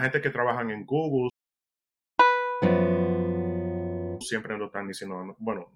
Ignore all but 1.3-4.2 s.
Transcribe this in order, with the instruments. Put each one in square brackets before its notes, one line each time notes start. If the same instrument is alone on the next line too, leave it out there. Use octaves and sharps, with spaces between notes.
[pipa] B4
[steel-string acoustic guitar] F#2 F3 B3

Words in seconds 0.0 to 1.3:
gente que trabaja en Google